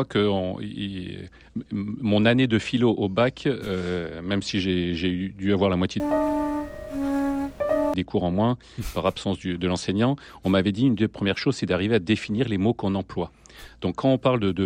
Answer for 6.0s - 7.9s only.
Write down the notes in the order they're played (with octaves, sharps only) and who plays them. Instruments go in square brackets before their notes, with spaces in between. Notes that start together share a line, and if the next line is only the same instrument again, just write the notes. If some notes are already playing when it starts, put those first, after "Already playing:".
Already playing: [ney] D4 [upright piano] D5
[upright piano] D#5
[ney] C#4
[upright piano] D5
[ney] D4 [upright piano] D#5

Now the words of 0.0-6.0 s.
que mon année de philo au bac, euh, même si j'ai dû avoir la moitié